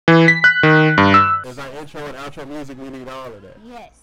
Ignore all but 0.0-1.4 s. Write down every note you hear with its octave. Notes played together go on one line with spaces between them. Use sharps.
E3
B6
F#6
D#3
G2
E6